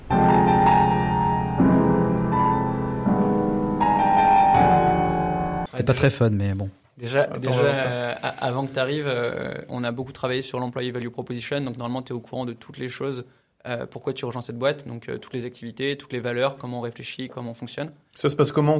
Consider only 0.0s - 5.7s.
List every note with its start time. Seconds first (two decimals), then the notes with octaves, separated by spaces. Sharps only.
0.10 D2 C3 F3 G#3 G5 A5
0.28 G#5 A#5
0.47 G5 A5
0.66 G#5 A#5
1.58 F2 C3 E3 G#3 C4
2.32 A5 B5
3.06 G2 D#3 G#3 B3
3.80 G#5 A#5
3.99 G5 A5
4.17 G5 A5
4.36 G5 A5
4.54 D#2 D3 F3 F#5 G#5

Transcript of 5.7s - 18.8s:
C'était pas très fun, mais bon. Déjà, Attends, déjà euh, avant que tu arrives, on a beaucoup travaillé sur l'employee value proposition. Donc, normalement, tu es au courant de toutes les choses. Euh, pourquoi tu rejoins cette boîte? Donc, euh, toutes les activités, toutes les valeurs, comment on réfléchit, comment on fonctionne. Ça se passe comment?